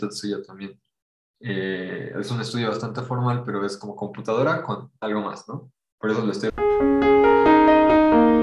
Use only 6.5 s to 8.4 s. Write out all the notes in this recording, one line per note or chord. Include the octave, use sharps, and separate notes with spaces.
G#4
C#4
G#4
A#4
D#4
D#5
D#4
A#3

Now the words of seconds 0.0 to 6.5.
Tetsuya también. Eh, es un estudio bastante formal, pero es como computadora con algo más, ¿no? Por eso lo estoy